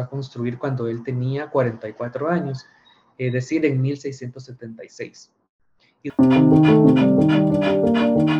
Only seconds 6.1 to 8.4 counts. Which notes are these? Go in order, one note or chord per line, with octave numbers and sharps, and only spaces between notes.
C3
D#3
D#3
A3
C3
G3
D#3
G3
D4
G4
A#3
D4
D#3